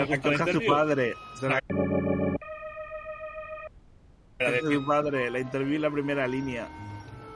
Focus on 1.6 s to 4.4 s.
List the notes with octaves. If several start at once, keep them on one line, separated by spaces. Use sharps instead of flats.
F#2 D3 F#3 G#3 C#4 D5
D#5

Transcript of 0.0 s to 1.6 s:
os la gusta la a su interview. padre, se la